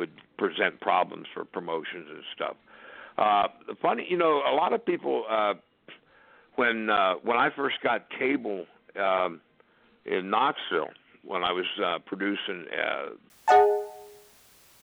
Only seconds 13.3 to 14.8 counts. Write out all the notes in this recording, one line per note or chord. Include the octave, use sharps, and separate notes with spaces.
G#4 D#5 F#5 A5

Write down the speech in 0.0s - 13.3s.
would present problems for promotions and stuff. Uh, funny, you know, a lot of people uh, when uh, when I first got cable um, in Knoxville, when I was uh, producing uh,